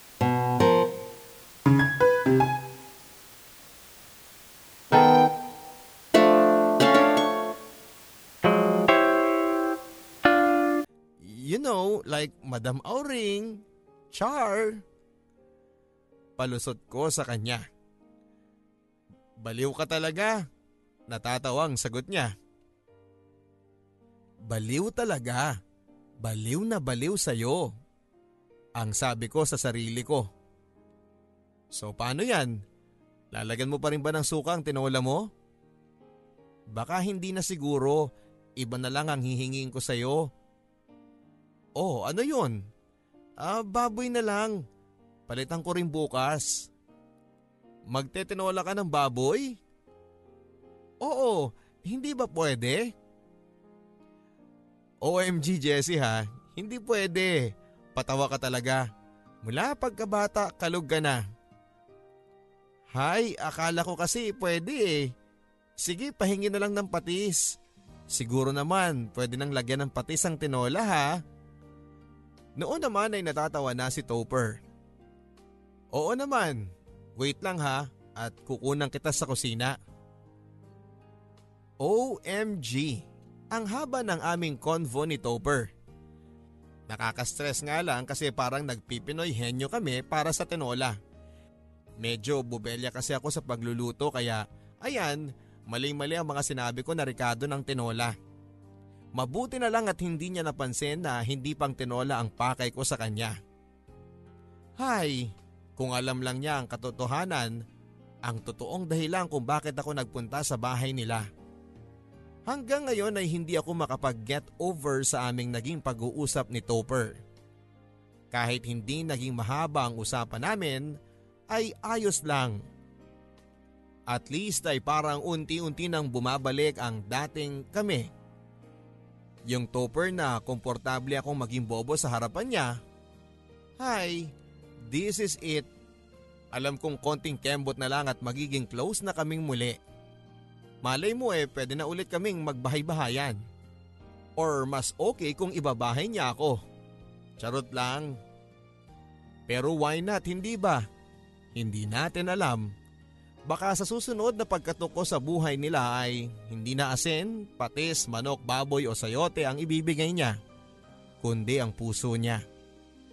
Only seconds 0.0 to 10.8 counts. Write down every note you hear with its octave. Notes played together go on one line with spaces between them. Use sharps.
B2
F3 A#4
C#3
G#6
B4
C3
G#5
D#3 B3 D#4 A4 G5
F3 A3 D4
A3 C#4 A4 F5
D4 C#5
C#6
F3 F#3 G#3
E4 G4 C5 C#5
D4 F4